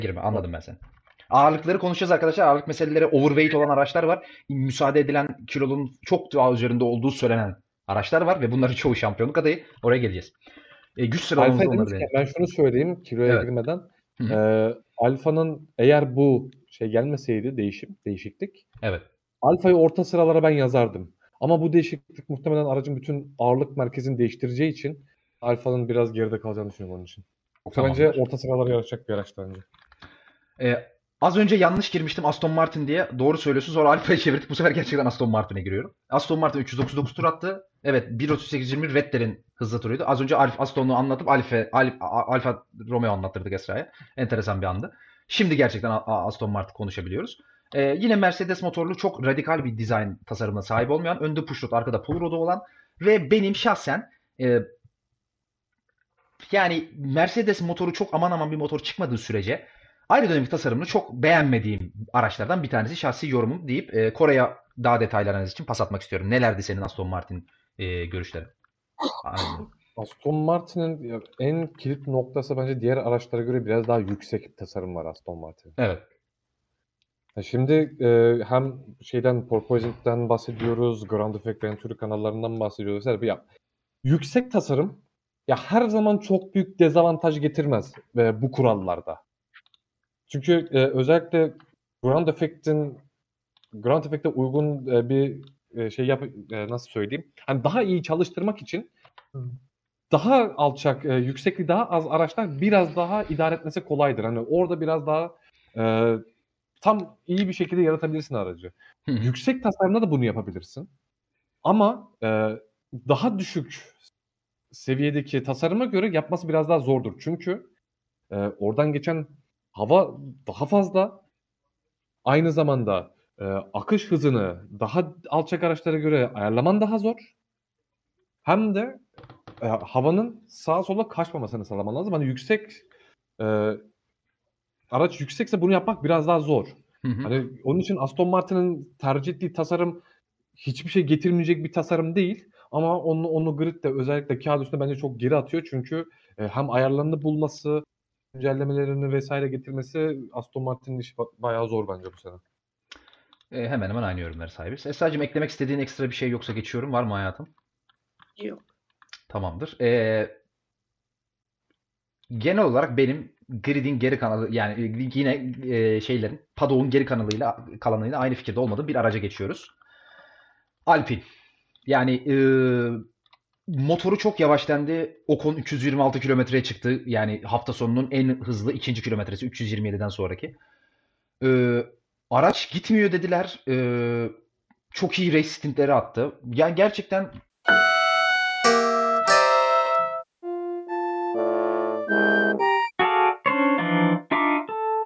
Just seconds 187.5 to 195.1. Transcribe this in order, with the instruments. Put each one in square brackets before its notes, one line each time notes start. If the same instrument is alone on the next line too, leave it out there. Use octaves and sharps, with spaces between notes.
[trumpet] E5 [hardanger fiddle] F#5 [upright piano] F#6
[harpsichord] A#3 G4 A#4 [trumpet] E5
[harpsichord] G4 D5 D#5 [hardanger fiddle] C5 A#5
[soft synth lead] F4
[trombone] F4 [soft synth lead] A5
[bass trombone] A2 [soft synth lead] D5
[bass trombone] C2 [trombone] G#3 [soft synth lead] E4 [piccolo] G6
[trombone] G4 [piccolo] A#5 [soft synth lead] D7
[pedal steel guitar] F#4 G#4 A4 D5 F5
C#4 D4 C5 C#5
E3 F3 D4 D#4 F4
D4 D#4 F4 E5 D6
A4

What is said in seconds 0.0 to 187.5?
girme anladım ben seni. Ağırlıkları konuşacağız arkadaşlar. Ağırlık meseleleri overweight olan araçlar var. Müsaade edilen kilonun çok daha üzerinde olduğu söylenen araçlar var ve bunların çoğu şampiyonluk adayı. Oraya geleceğiz. E, güç Alfa sıralamamızda onları deneyelim. ben şunu söyleyeyim kiloya Evet. girmeden. Ee, Alfa'nın eğer bu şey gelmeseydi değişim, değişiklik Evet. Alfa'yı orta sıralara ben yazardım. Ama bu değişiklik muhtemelen aracın bütün ağırlık merkezini değiştireceği için Alfa'nın biraz geride kalacağını düşünüyorum onun için. Yoksa bence orta sıralara yarışacak bir araç bence. E, az önce yanlış girmiştim Aston Martin diye. Doğru söylüyorsun. Sonra Alfa'ya çevirdik. Bu sefer gerçekten Aston Martin'e giriyorum. Aston Martin 399 tur attı. Evet 1.38.21 Vettel'in hızlı turuydu. Az önce Alfa, Aston'u anlatıp Alfa, Alfa, Alfa Romeo anlattırdık Esra'ya. Enteresan bir andı. Şimdi gerçekten Aston Martin konuşabiliyoruz. Ee, yine Mercedes motorlu çok radikal bir dizayn tasarımına sahip olmayan, önde pushrod, arkada pull rod'u olan ve benim şahsen e, yani Mercedes motoru çok aman aman bir motor çıkmadığı sürece ayrı dönemlik tasarımını çok beğenmediğim araçlardan bir tanesi şahsi yorumum deyip e, Kore'ye daha detaylı analiz için pas atmak istiyorum. Nelerdi senin Aston Martin e, görüşlerin? Aynen. Aston Martin'in en kilit noktası bence diğer araçlara göre biraz daha yüksek bir tasarım var Aston Martin. Evet. Ya Şimdi e, hem şeyden Porpoising'den bahsediyoruz, Ground Effect Venturi kanallarından bahsediyoruz. Ya, yüksek tasarım ya her zaman çok büyük dezavantaj getirmez e, bu kurallarda. Çünkü e, özellikle Ground Effect'in Ground Effect'e uygun e, bir e, şey yap e, nasıl söyleyeyim? Hani daha iyi çalıştırmak için daha alçak, e, yüksekliği daha az araçlar biraz daha idare etmesi kolaydır. Hani orada biraz daha e, tam iyi bir şekilde yaratabilirsin aracı. Hı. Yüksek tasarımda da bunu yapabilirsin. Ama e, daha düşük seviyedeki tasarıma göre yapması biraz daha zordur. Çünkü e, oradan geçen hava daha fazla. Aynı zamanda e, akış hızını daha alçak araçlara göre ayarlaman daha zor. Hem de e, havanın sağa sola kaçmamasını sağlaman lazım. Hani yüksek e, araç yüksekse bunu yapmak biraz daha zor. Hı hı. Hani onun için Aston Martin'in tercih ettiği tasarım hiçbir şey getirmeyecek bir tasarım değil. Ama onu, onu grid de özellikle kağıt üstünde bence çok geri atıyor. Çünkü e, hem ayarlarını bulması, güncellemelerini vesaire getirmesi Aston Martin'in işi ba- bayağı zor bence bu sene. E, hemen hemen aynı yorumları sahibiz. Esra'cığım eklemek istediğin ekstra bir şey yoksa geçiyorum. Var mı hayatım? Yok. Tamamdır. Ee, genel olarak benim gridin geri kanalı yani yine e, şeylerin Paddock'un geri kanalıyla kalanıyla aynı fikirde olmadığım bir araca geçiyoruz. Alpine. Yani e, motoru çok yavaş dendi. Ocon 326 kilometreye çıktı. Yani hafta sonunun en hızlı ikinci kilometresi 327'den sonraki. E, araç gitmiyor dediler. E, çok iyi race stintleri attı. Yani gerçekten